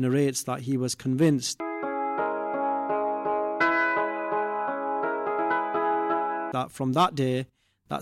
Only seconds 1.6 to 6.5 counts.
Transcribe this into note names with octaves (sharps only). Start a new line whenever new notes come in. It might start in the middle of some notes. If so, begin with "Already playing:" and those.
Already playing: E4 G#4
C#4
G#3 A#4
C#4
G#3
G#3
E4 B4
G#3
G#3
C#4
E4 A#4
G#4
E4
B4
E4 G#4
E4